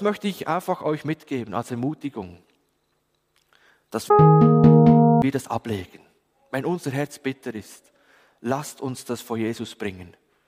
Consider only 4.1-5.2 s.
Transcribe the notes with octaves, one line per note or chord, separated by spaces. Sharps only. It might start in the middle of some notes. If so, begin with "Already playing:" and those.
Already playing: G#4
D#3
A#3
D#3 A#3
A#3